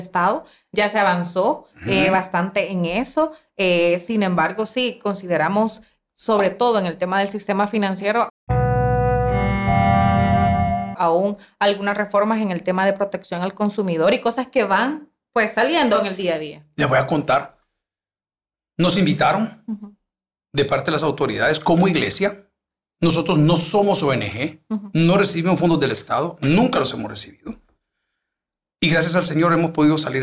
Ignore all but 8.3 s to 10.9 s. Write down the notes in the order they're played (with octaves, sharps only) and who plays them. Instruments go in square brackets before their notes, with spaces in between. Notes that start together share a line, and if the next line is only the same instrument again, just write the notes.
[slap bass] B1 A2 D3 [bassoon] B3
[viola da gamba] A#2 G3
[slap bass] E1 F#2 [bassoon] G4 [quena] F5